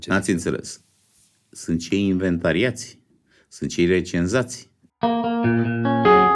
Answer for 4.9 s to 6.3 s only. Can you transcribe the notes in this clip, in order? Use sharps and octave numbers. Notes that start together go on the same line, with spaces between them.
A#3
A#3
A#2
A#2
C#4
F#3 G#4